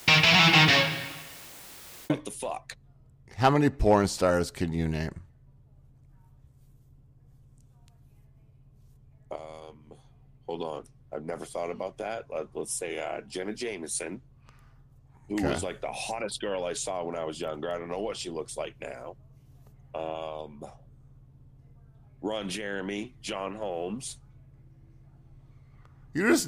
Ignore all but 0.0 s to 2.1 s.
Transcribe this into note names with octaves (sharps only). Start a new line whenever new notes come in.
D#3
E3
F#3
E3
D#3
C#3